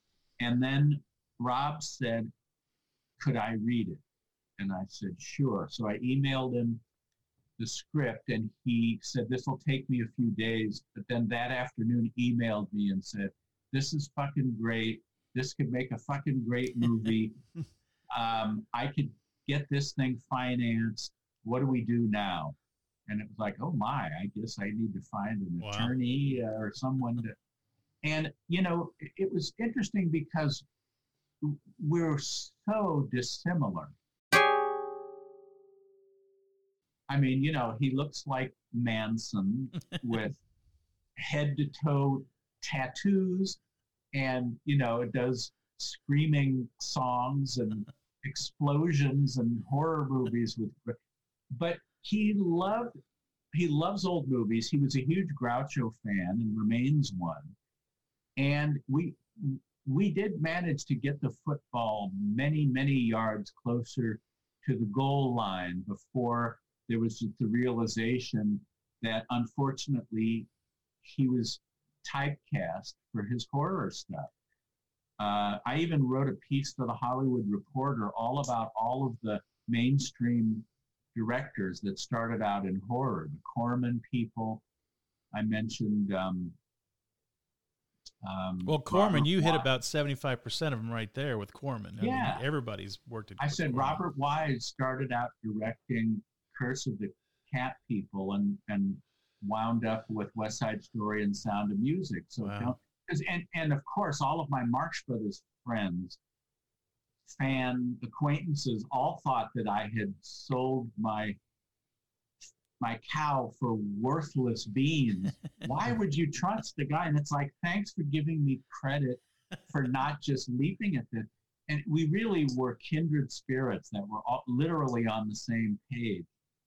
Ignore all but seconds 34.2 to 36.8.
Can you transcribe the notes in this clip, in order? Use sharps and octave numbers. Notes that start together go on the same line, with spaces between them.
G4 G#4 C#5 G#5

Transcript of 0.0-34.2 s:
And then Rob said, Could I read it? And I said, Sure. So I emailed him the script and he said, This will take me a few days. But then that afternoon, emailed me and said, This is fucking great. This could make a fucking great movie. um, I could get this thing financed. What do we do now? And it was like, oh my, I guess I need to find an Wow. attorney or someone to. And, you know, it, it was interesting because we're so dissimilar.